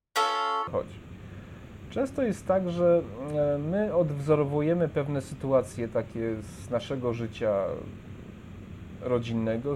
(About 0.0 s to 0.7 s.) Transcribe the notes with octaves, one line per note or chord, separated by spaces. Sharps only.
C#4 F4 A4